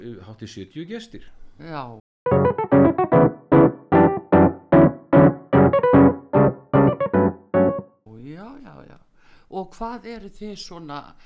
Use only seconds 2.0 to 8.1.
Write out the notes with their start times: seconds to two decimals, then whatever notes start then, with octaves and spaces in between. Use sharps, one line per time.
2.26 B4
2.31 F#2 C#3 G3 C#4 C#5
2.45 B4
2.58 A4
2.72 F#2 C#3 G3 C#4 D5
2.85 E4
2.98 F#4
3.12 D2 C#3 E3 B3 D4 E4
3.52 D2 C#3 E3 B3 D4 E4
3.92 F#2 E3 G3 D4 G4
4.32 F#2 E3 G3 D4
4.72 E2 D3 F#3 C#4 E4
5.13 E2 D3 F#3 C#4 E4
5.53 F#2 C#3 G3 C#4 D5
5.73 C#5
5.83 B4
5.93 F#2 C#3 G3 C#4
6.33 C#2 C#3 G3 D4
6.73 C#2 C#3 G3 D4 D5
6.87 D5
7.00 C#5
7.14 G2 F#3 A3 C#4 B4
7.54 G2 F#3 A3 C#4 C#5